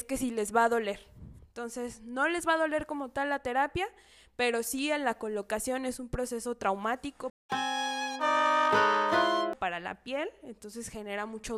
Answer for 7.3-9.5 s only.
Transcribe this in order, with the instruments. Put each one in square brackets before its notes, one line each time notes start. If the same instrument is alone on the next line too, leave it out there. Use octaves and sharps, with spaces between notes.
[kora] C4 [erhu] G#5
[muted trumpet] D#4 [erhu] D5
[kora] G#3 B4 C#5 [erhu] A4
[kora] E4 F4 B4 [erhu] C6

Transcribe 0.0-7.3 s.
que si les va a doler. Entonces, no les va a doler como tal la terapia, pero sí en la colocación es un proceso traumático